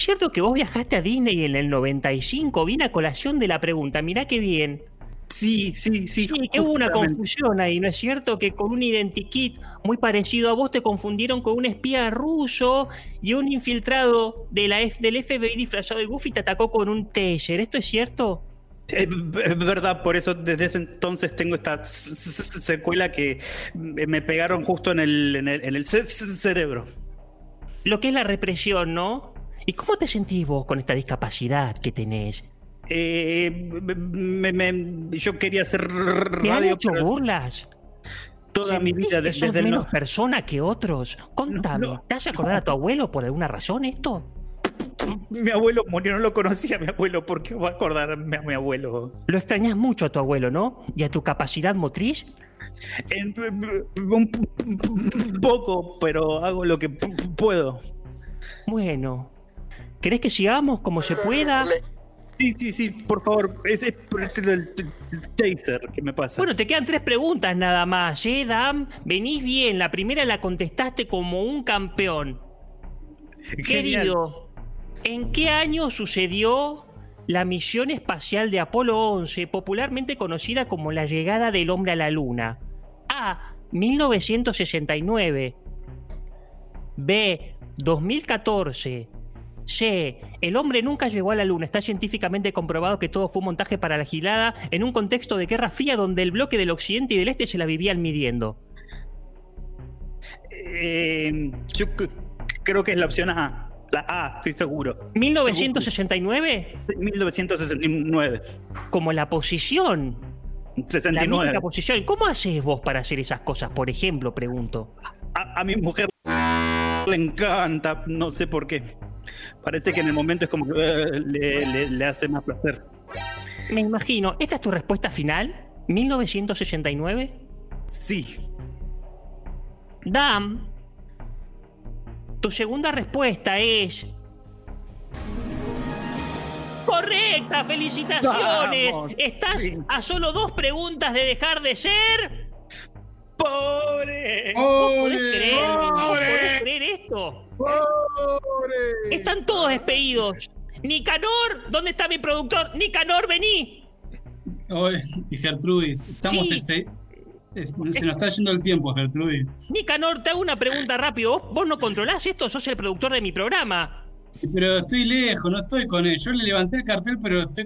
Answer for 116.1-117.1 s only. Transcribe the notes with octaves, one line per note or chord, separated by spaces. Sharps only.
E2